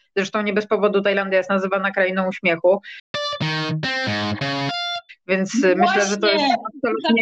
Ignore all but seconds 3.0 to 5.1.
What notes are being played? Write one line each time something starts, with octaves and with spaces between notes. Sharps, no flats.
D5
D#3
C4
G#2
C#3
F5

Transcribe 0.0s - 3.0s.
Zresztą nie bez powodu Tajlandia jest nazywana krainą uśmiechu,